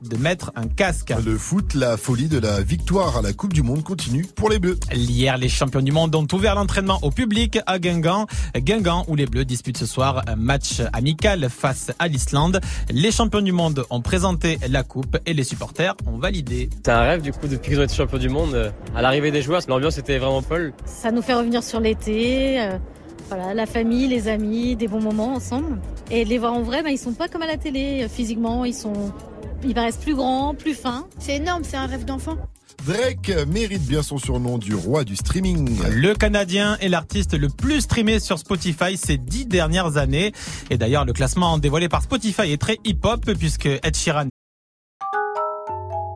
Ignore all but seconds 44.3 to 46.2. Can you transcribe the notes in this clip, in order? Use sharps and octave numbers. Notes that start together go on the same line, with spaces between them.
G5 D6
G#4 G#5 D#6 F#6
D#5 A#5 B5 E6
F#2 A5
E5 G#5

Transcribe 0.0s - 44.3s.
de mettre un casque. Le foot, la folie de la victoire à la Coupe du Monde continue pour les Bleus. Hier, les champions du monde ont ouvert l'entraînement au public à Guingamp. Guingamp où les Bleus disputent ce soir un match amical face à l'Islande. Les champions du monde ont présenté la coupe et les supporters ont validé. C'est un rêve du coup depuis qu'ils ont été champions du monde. euh, À l'arrivée des joueurs, l'ambiance était vraiment folle. Ça nous fait revenir sur l'été, euh, voilà, la famille, les amis, des bons moments ensemble. Et les voir en vrai, bah, ils sont pas comme à la télé. euh, Physiquement, ils sont, ils paraissent plus grands, plus fins. C'est énorme, c'est un rêve d'enfant. Drake mérite bien son surnom du roi du streaming. Le Canadien est l'artiste le plus streamé sur Spotify ces dix dernières années. Et d'ailleurs, le classement dévoilé par Spotify est très hip-hop puisque Ed Sheeran